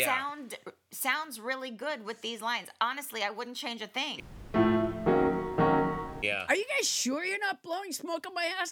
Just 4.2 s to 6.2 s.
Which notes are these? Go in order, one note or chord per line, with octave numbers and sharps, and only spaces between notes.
A2 F3 A3
D#3 F#3 A#3 C#4 F#4
D#3 F#3 A#3 C#4 F#4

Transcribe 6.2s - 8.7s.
yeah. Are you guys sure you're not blowing smoke up my ass?